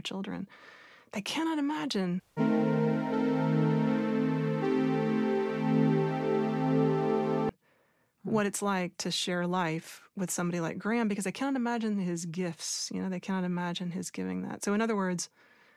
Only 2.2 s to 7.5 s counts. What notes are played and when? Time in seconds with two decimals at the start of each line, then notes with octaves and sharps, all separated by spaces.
2.37 D#3 A3 C4 A#4
3.12 A4
3.87 D#3 A3 C4
4.62 G4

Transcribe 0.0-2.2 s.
children? They cannot imagine